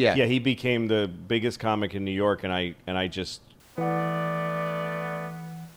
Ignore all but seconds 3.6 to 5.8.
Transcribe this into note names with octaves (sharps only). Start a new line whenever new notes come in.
E3 A3 B3 D5 F#5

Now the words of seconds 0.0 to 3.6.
Yeah, yeah, he became the biggest comic in New York, and I and I just